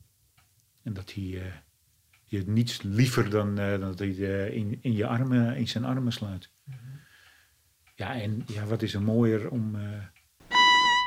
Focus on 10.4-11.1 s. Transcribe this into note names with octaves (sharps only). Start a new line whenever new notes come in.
B5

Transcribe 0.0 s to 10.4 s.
En dat hij eh, je niets liever dan eh, dat hij in, in, je armen, in zijn armen sluit. Ja, en ja, wat is er mooier om